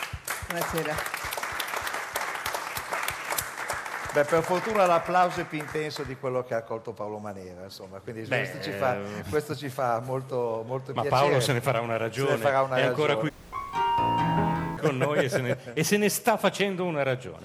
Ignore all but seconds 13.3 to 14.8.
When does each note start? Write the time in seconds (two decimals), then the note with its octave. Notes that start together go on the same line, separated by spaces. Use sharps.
13.53 C6 C#6
13.73 G4 A#4 G5 A#5
13.98 A#1 B3
14.18 C#3 E3 G5
14.36 F1 E2 G#3
14.56 E4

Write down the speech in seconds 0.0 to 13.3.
Buonasera. Beh, per fortuna l'applauso è più intenso di quello che ha accolto Paolo Manera, insomma, quindi Beh, questo, ci fa, eh, questo ci fa molto, molto Ma piacere. Paolo se ne farà una ragione, farà una è ancora ragione.